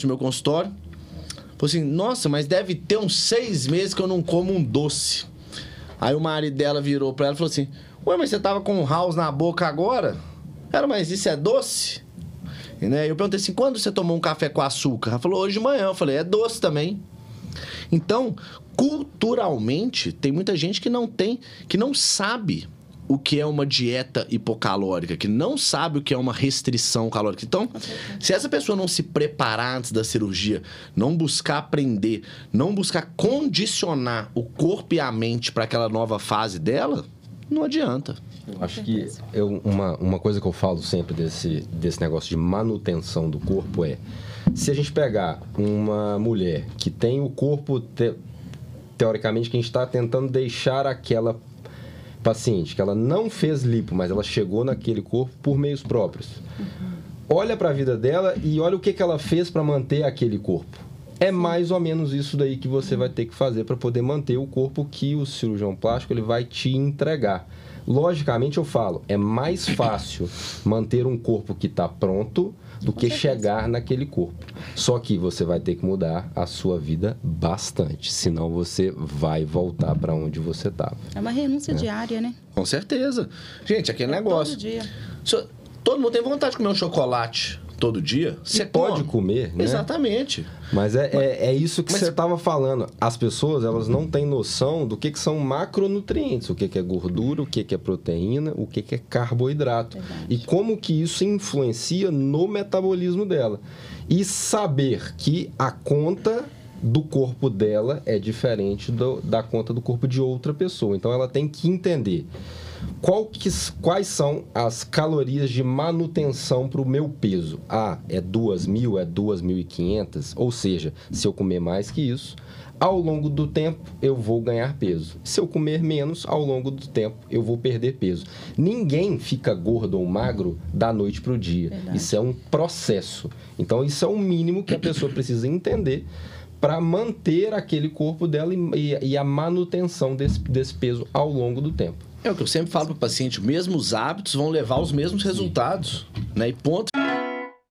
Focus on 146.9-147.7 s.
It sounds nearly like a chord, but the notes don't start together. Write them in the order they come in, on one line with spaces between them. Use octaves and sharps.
C#4 E5 F4 B4 B3